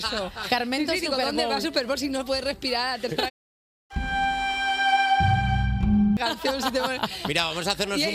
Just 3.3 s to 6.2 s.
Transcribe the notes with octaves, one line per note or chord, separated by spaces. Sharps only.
C4 G5
B1 G2
F#2 G#3